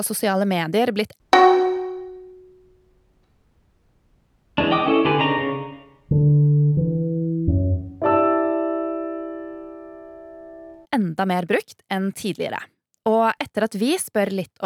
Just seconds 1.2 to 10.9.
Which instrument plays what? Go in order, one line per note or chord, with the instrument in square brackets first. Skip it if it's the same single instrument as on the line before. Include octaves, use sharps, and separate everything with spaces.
[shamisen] F#4 G5
[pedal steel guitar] E3 G#3 D4
D#5 G5 D6 D#6
C#4 E4 A4
D3 G4 A4 B4 G#5
C#3 D4 D#4 A#5
C#3
[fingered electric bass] D3
E3
F#2
[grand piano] E4 G4 D5 A5 E6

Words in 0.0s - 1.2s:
sosiale medier blitt